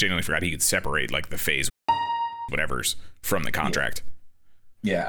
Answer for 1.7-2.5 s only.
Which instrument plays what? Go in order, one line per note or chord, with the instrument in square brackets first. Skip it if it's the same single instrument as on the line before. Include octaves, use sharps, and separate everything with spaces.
[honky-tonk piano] A#5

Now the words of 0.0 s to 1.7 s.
genuinely forgot he could separate like the phase